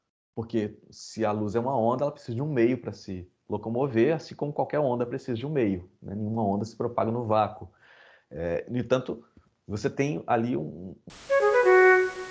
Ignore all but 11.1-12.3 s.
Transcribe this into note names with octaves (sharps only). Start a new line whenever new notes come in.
C#5
G#4
B4
F#4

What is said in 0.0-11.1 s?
porque se a luz é uma onda, ela precisa de um meio para se locomover, assim como qualquer onda precisa de um meio. Né? Nenhuma onda se propaga no vácuo. É, no entanto, você tem ali um,